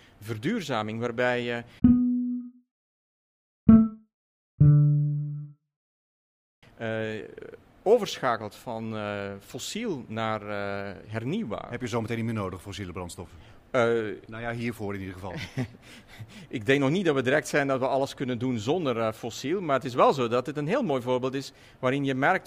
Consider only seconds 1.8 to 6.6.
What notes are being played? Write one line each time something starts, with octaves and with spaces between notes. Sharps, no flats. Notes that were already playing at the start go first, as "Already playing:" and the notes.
B3
A3
D3